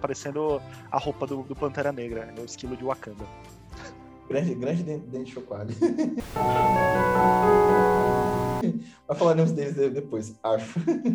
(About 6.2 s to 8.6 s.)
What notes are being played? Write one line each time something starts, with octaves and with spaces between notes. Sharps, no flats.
B2 A4
A4
F#3
C#5
F#3
B4
F#3 A4
F#3 G#4
F#3 B4
B2
B2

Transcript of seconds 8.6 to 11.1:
Vai falaremos deles depois, acho.